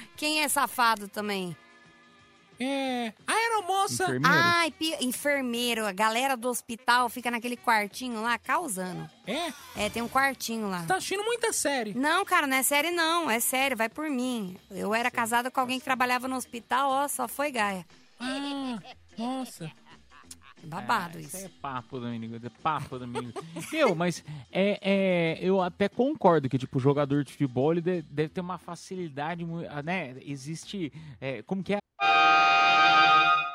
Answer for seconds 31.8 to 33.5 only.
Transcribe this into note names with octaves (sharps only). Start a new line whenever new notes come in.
F5 G5 D#6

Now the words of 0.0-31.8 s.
Quem é safado também? É. Aeromoça. Enfermeiro. Ai, pi- enfermeiro. A galera do hospital fica naquele quartinho lá causando. É? É, tem um quartinho lá. Tá assistindo muita série. Não, cara, não é sério não. É sério, vai por mim. Eu era casada com alguém que trabalhava no hospital, ó, só foi gaia. Ah, nossa. Babado Ah, isso. é papo, Domingos. É papo, Domingos. Meu, mas é, é, eu até concordo que, tipo, o jogador de futebol ele de- deve ter uma facilidade, ah, né? Existe, é, como que é?